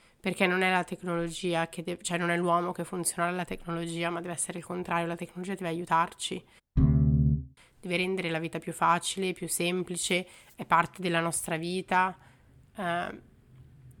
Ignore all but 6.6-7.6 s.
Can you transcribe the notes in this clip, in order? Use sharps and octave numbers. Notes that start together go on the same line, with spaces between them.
D2 C3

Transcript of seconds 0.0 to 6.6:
perché non è la tecnologia che deve, cioè non è l'uomo che funziona la tecnologia, ma deve essere il contrario, la tecnologia deve aiutarci,